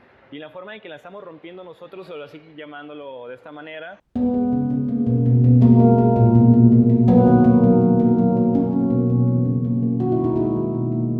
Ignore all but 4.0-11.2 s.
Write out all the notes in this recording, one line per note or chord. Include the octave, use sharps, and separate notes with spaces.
G#3 B3
G#3
C#3
C#3
A#3
B2
B2
B2
G#3 A#3
G#3
G#3
A#2
B2
A#3
B2
A#3
F#3 B3
D#3
A#3
F#3
F#3
A#3
F#3
A#3
A#3 C#4
A#3
B2
B2
E3
C#3
A#3
A#3
D#3 F#4
E4
G#3
D#4
G#3 E4
D#3
B2
A#3